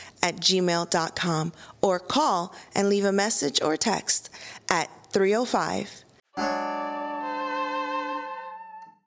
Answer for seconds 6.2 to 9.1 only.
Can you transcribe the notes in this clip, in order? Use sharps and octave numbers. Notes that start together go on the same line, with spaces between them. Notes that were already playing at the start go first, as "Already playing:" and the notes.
F#3 G#3 D4 C#5 D5 A5
C5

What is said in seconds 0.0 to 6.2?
at gmail.com or call and leave a message or text at 305